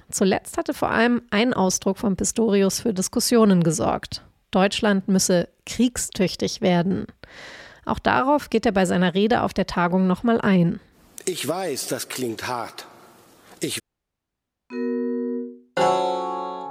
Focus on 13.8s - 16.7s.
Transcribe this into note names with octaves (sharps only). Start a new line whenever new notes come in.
B3 F#4 A#4
F#3 C#4 E4 F4 A4 C5 F#5 G#5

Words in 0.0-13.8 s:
Zuletzt hatte vor allem ein Ausdruck von Pistorius für Diskussionen gesorgt. Deutschland müsse kriegstüchtig werden. Auch darauf geht er bei seiner Rede auf der Tagung nochmal ein. Ich weiß, das klingt hart. Ich